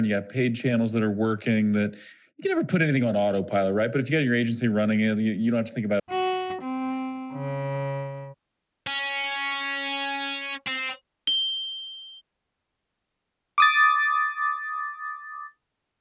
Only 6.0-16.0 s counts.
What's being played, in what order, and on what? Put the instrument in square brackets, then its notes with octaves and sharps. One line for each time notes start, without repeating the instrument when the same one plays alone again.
[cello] F#4
C4
C#3
[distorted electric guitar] C#4
C4
[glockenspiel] G7
[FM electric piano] D6 D#6 A6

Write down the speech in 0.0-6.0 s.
and you got paid channels that are working that, you can never put anything on autopilot, right? But if you got your agency running it, you, you don't have to think about